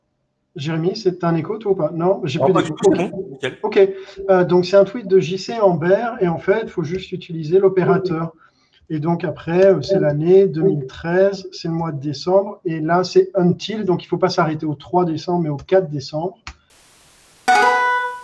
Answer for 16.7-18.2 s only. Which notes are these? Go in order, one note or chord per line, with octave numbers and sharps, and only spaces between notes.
F#5
G#4
B4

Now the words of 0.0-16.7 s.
Jérémy, c'est un écho toi ou pas? Non, j'ai plus d'écho. Ok. Euh, donc c'est un tweet de JC Ambert et en fait, il faut juste utiliser l'opérateur. Et donc après, euh, c'est l'année 2013, c'est le mois de décembre. Et là, c'est until, donc il ne faut pas s'arrêter au 3 décembre, mais au 4 décembre.